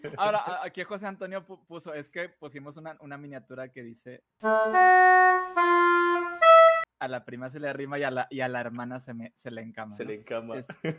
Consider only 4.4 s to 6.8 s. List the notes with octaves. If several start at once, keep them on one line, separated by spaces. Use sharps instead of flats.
A3
F#4
F4
E5